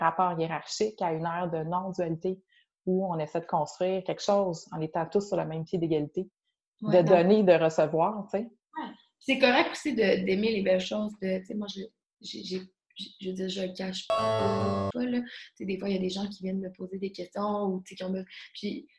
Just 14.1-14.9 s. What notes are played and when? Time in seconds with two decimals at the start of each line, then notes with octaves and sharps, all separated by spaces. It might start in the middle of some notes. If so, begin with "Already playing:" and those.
Already playing: C#5 E5
14.18 A2
14.39 G2
14.60 G2